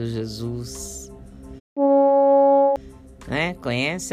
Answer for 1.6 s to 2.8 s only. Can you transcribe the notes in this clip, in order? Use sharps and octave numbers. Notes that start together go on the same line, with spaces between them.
C#4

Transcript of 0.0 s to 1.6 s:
Jesus.